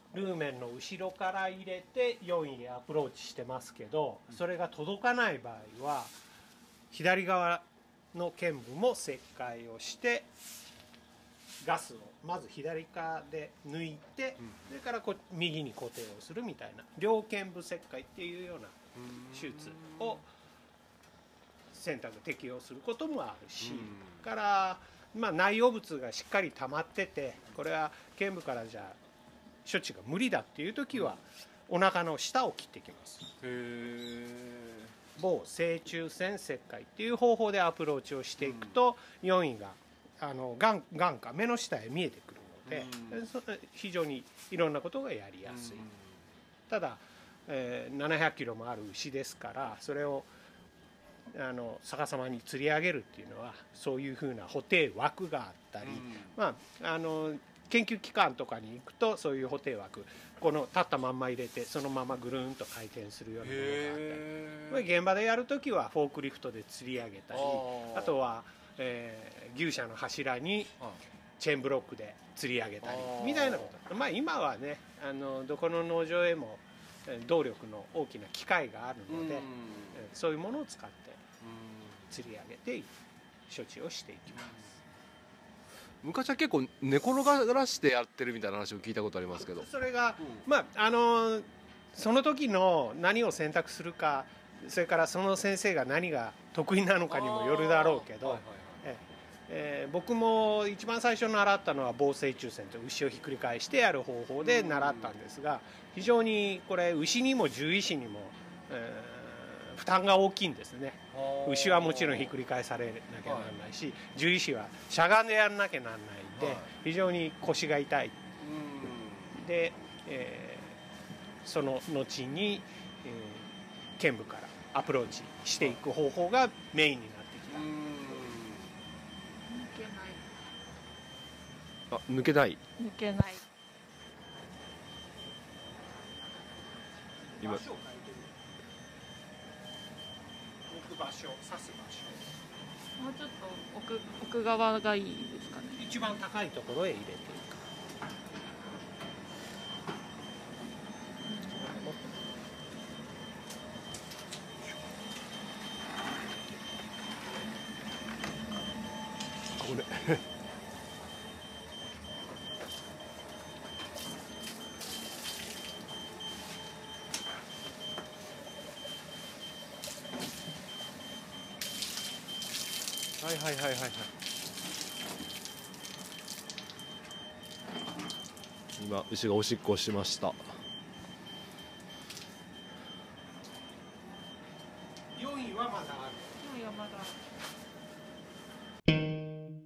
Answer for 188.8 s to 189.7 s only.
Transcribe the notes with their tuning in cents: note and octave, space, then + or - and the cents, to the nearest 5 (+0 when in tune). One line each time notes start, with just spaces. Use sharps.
D#3 -5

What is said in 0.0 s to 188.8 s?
ルーメンの後ろから入れて4位へアプローチしてますけどそれが届かない場合は 左側の剣部も切開をしてガスをまず左側で抜いてそれからこ右に固定をするみたいな両剣部切開っていうような手術を選択適用することもあるしから、まあ、内容物がしっかり溜まっててこれは剣部からじゃあ処置が無理だっていう時はお腹の下を切ってきます。某正中線切開っていう方法でアプローチをしていくと、4位が あの眼眼下目の下へ見えてくるので、そ非常にいろんなことがやりやすい、ただ、えー700キロもある牛ですからそれを あの逆さまに釣り上げるっていうのはそういうふうな補定枠があったり、まああの研究機関とかに行くとそういう補定枠この立ったまんま入れてそのままぐるんと回転するようなものがあったり。現場でやるときはフォークリフトで釣り上げたりあとは、えー牛舎の柱にチェーンブロックで釣り上げたりみたいなこと。まあ今はねあのどこの農場へもえー動力の大きな機械があるので、えーそういうものを使って釣り上げて処置をしていきます。昔は結構寝転がらしてやってるみたいな話を聞いたことありますけど。それが、まああのその時の何を選択するかそれからその先生が何が得意なのかにもよるだろうけど、ええー僕も一番最初習ったのは防水中線と牛をひっくり返してやる方法で習ったんですが非常にこれ牛にも獣医師にも、えー負担が大きいんですね。牛はもちろんひっくり返されなきゃならないし獣医師はしゃがんでやらなきゃならないんで非常に腰が痛い。で、えーその後に、えー剣部からアプローチしていく方法がメインになっあ抜けない。抜けない。今。場所場所刺す場所。もうちょっと奥奥側がいいですかね。一番高いところへ入れていく。ここれはいはいはいはいはい。今牛がおしっこをしました。4位はまだある。いやまだ